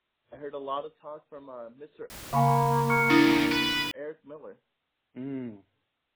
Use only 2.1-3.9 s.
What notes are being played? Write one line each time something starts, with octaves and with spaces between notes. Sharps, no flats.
C#3 A#3 F5 G#5 B5 C#6
C#6 F6 C#7
E2 D4 E4 D#6
B4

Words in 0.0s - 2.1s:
I heard a lot of talk from uh, Mr.